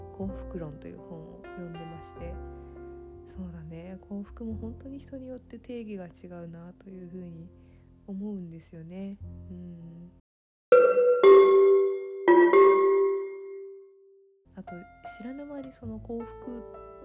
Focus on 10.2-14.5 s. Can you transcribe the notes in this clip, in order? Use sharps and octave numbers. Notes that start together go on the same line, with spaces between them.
B4
G4
F4
G4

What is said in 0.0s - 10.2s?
「幸福論」という本を読んでまして。そうだね。幸福も本当に人によって定義が違うなというふうに思うんですよね。うん。